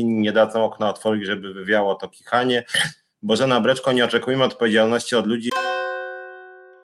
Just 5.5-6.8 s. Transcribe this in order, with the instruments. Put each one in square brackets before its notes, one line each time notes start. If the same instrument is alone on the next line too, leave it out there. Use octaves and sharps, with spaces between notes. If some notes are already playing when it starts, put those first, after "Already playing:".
[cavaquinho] F#4 C5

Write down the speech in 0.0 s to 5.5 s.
nie dadzą okna otworzyć, żeby wywiało to kichanie. Bożena Breczko, nie oczekujmy odpowiedzialności od ludzi,